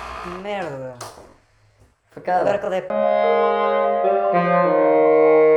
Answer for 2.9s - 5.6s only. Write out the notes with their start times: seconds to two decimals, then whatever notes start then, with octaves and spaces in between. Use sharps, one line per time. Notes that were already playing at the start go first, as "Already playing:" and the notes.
Already playing: G#3 C#5 F5
3.03 F5
3.24 A#4
3.43 C6
3.64 C#5
3.84 F5
4.04 G3 F5
4.24 C6
4.34 F3
4.44 C#5
4.64 D#3 C#5
4.84 F5
5.05 C6
5.25 G#5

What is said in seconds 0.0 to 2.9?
Que merda. Agora Facada. qual é a